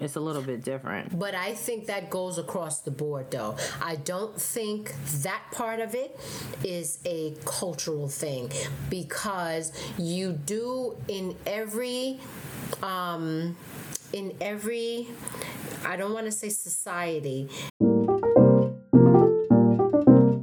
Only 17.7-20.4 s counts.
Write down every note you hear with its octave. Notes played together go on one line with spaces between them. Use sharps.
A2 G3 A#3
G4
A#4
C3 G3 A#3 C5
C3 F3 A#3
F4
G4
A4
A#2 G3 A#3
G4
D4
C3 G3 A#3 C4